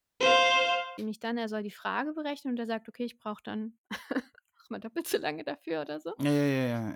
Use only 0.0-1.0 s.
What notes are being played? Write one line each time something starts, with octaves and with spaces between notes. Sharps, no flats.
C5 F5